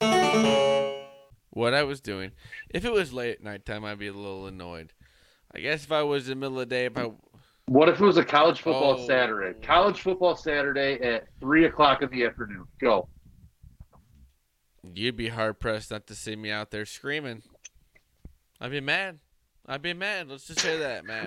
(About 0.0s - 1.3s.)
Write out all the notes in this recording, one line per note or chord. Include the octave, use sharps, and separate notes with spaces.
A3
F#4
D4
A3
C#3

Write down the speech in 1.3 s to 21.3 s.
what I was doing. If it was late at nighttime, I'd be a little annoyed. I guess if I was in the middle of the day, if I What if it was a college football Oh. Saturday? College football Saturday at 3 o'clock in the afternoon. Go. You'd be hard pressed not to see me out there screaming. I'd be mad. I'd be mad. Let's just say that, man.